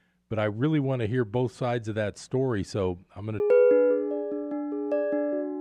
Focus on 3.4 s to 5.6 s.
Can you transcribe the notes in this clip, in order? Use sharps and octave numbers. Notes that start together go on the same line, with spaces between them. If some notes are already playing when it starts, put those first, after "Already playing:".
Already playing: G#4
B4
D4
G#4
D5
D4
D4
G#4
D5
D4
F#4